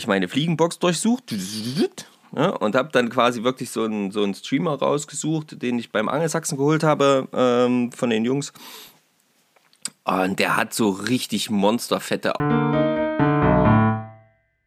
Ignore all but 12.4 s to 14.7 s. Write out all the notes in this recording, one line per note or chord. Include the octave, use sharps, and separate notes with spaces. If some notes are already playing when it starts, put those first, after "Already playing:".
Already playing: D3
A#3
D#4
D#4
D3
B1
A2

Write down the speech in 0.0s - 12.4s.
ich meine Fliegenbox durchsucht. Ne? und habe dann quasi wirklich so einen, so einen Streamer rausgesucht, den ich beim Angelsachsen geholt habe ähm, von den Jungs. Und der hat so richtig monsterfette